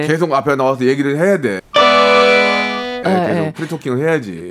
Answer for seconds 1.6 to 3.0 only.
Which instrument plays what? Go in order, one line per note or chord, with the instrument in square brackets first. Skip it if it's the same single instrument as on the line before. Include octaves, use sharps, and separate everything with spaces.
[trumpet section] G#3 D6 [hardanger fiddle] B3 [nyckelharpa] B4 E5 [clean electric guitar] D5